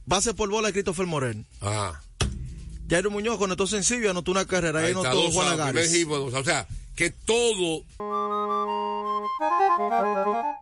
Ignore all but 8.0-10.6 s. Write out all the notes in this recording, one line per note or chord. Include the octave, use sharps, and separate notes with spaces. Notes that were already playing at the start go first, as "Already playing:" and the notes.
Already playing: G#3
D6
D#6
D6
A#5
C6
C6
D#4 G#5
F4
G4
F4
G#3 F5
A#3 G5
G3
G#3 G#5
G3
G#3
A#3
D4